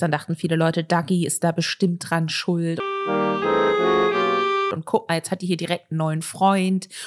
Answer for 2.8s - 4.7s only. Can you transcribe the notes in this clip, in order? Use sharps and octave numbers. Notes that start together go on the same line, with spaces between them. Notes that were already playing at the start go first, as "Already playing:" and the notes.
Already playing: G4
D#3 G3 A#3
G2 E3 A3 C4 D#4 G#4
F3 A3 C#4 F#4
B2 F#3 A#3 C#4 F4 G4